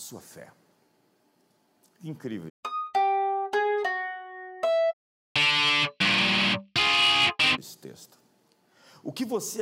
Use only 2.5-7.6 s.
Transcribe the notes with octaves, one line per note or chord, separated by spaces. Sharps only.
D#6
G4
G#4
F#4
E5
D3 D4
G2 A#2
F4 G#4
D#3 C4